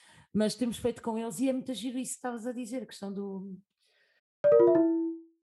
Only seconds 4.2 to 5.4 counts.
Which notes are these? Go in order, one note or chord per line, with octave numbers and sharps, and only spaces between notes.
D5
A#4
F4
E5
E4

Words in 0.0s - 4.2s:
Mas temos feito com eles e é muito giro isso que estavas a dizer, a questão do.